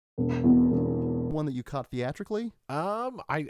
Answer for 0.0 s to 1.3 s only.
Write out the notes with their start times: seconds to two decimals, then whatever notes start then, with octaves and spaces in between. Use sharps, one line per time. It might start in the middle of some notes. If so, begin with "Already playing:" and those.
0.18 E1
0.44 E2 B2
0.71 E1